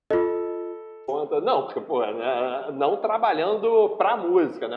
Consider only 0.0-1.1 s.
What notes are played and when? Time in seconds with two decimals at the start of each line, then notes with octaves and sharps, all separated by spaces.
0.10 F4 A4 D#5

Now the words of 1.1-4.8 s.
conta. Não, porque, pô, né, não trabalhando pra música, né?